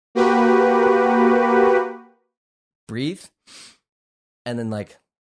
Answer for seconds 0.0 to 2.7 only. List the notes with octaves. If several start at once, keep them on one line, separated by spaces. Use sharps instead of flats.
A#3 F#4 G4 B4